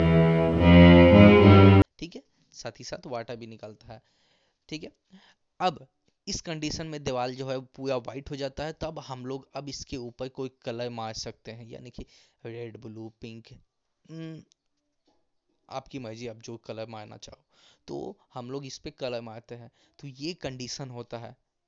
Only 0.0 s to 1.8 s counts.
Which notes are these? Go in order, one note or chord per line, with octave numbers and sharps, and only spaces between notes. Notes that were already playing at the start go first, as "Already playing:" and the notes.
Already playing: E2 E3
F2 F3
G#2 G#3
G2 G3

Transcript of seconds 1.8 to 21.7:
ठीक है? साथ ही साथ वाटर भी निकालता है, ठीक है? अब इस कंडीशन में दीवार जो है पूरा वाइट हो जाता है, तब हम लोग अब इसके ऊपर कोई कलर मार सकते हैं, यानी कि रेड ब्लू पिंक आपकी मर्ज़ी, आप जो कलर मारना चाहो। तो हम लोग इस पे कलर मारते हैं तो ये कंडीशन होता है।